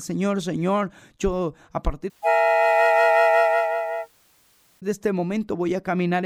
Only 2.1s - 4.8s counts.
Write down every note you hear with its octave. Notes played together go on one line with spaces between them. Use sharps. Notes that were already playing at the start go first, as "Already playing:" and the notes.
A#4 E5 G#5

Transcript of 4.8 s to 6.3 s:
de este momento voy a caminar